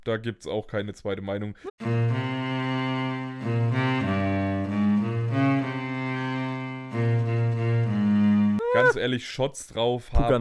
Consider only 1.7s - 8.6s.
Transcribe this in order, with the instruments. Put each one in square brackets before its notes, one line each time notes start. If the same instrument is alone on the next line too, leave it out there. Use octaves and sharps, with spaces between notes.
[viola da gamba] A#2
C3
A#2
C3
G2
G#2
A#2
C#3
C3
A#2
A#2
A#2
G#2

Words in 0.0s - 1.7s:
Da gibt es auch keine zweite Meinung.